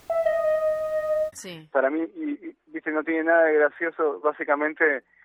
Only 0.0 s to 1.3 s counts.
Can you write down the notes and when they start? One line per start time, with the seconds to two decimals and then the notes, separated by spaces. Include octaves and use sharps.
0.10 E5
0.26 D#5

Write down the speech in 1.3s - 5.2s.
Sí. para mí, y, y, viste, no tiene nada de gracioso, básicamente